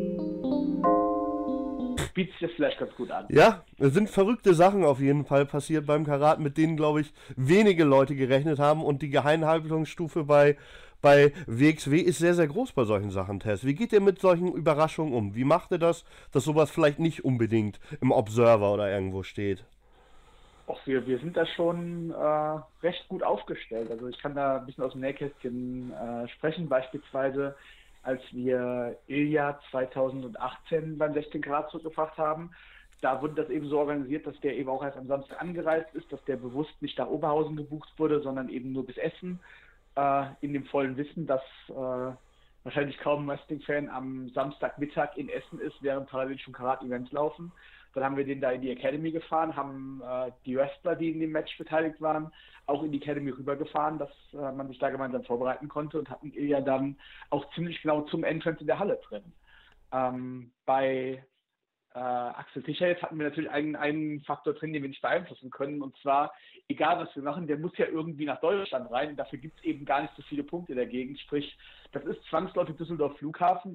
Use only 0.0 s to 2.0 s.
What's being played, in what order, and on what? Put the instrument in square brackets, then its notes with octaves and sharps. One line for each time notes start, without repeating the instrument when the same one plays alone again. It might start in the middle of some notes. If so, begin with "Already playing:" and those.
Already playing: [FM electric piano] F3 G3 [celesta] F4 G#4 C5
[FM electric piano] D#4
C4
D4
[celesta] D#4 G#4 C5 F5 C6
[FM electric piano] C4
B3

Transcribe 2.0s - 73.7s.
bietet sich das vielleicht ganz gut an. Ja, es sind verrückte Sachen auf jeden Fall passiert beim Karat, mit denen, glaube ich, wenige Leute gerechnet haben und die Geheimhaltungsstufe bei bei WXW ist sehr, sehr groß bei solchen Sachen, Tess. Wie geht ihr mit solchen Überraschungen um? Wie macht ihr das, dass sowas vielleicht nicht unbedingt im Observer oder irgendwo steht? Och, wir, wir sind da schon äh, recht gut aufgestellt. Also ich kann da ein bisschen aus dem Nähkästchen äh, sprechen. Beispielsweise, als wir Ilja 2018 beim 16 Grad zurückgebracht haben, da wurde das eben so organisiert, dass der eben auch erst am Samstag angereist ist, dass der bewusst nicht nach Oberhausen gebucht wurde, sondern eben nur bis Essen, äh, in dem vollen Wissen, dass äh, wahrscheinlich kaum ein Wrestling-Fan am Samstagmittag in Essen ist, während parallel schon Karat-Events laufen. Dann haben wir den da in die Academy gefahren, haben äh, die Wrestler, die in dem Match beteiligt waren, auch in die Academy rübergefahren, dass äh, man sich da gemeinsam vorbereiten konnte und hatten ja dann auch ziemlich genau zum Entrance in der Halle drin. Ähm, bei äh, Axel Tischer, jetzt hatten wir natürlich einen, einen Faktor drin, den wir nicht beeinflussen können. Und zwar, egal was wir machen, der muss ja irgendwie nach Deutschland rein. Dafür gibt es eben gar nicht so viele Punkte Gegend. Sprich, das ist zwangsläufig Düsseldorf Flughafen.